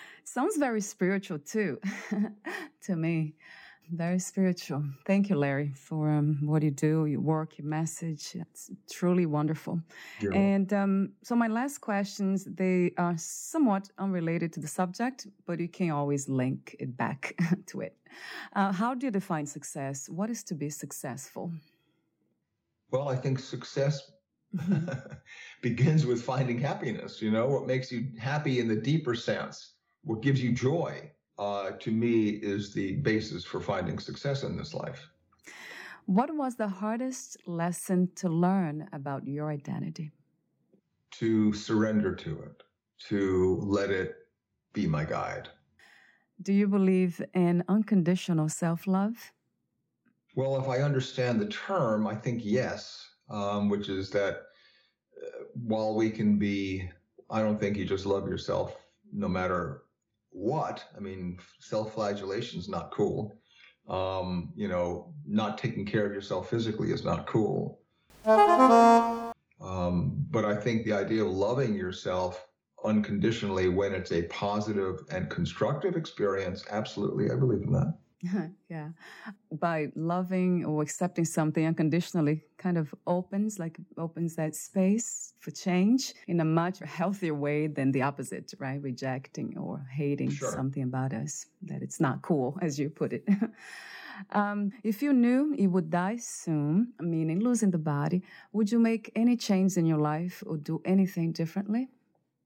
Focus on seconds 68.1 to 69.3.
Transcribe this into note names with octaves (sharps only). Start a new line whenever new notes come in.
A3
G#4
F4
C4
A#3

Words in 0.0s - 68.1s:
Sounds very spiritual too, to me. Very spiritual. Thank you, Larry, for um, what you do, your work, your message. It's truly wonderful. You're and um, so, my last questions they are somewhat unrelated to the subject, but you can always link it back to it. Uh, how do you define success? What is to be successful? Well, I think success begins with finding happiness. You know, what makes you happy in the deeper sense, what gives you joy, uh, to me, is the basis for finding success in this life. What was the hardest lesson to learn about your identity? To surrender to it, to let it be my guide. Do you believe in unconditional self love? Well, if I understand the term, I think yes, um, which is that uh, while we can be, I don't think you just love yourself no matter what. I mean, self flagellation is not cool. Um, you know, not taking care of yourself physically is not cool.